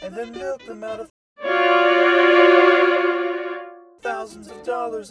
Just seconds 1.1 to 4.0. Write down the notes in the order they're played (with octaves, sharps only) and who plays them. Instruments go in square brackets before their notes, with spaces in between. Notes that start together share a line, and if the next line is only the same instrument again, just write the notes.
[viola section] F4 F#4 C#5 D5